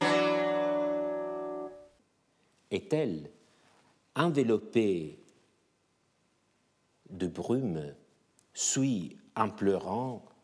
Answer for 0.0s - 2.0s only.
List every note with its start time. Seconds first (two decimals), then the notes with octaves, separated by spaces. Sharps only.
0.01 E3 F#3 D4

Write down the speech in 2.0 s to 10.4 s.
est-elle enveloppée de brume, suit en pleurant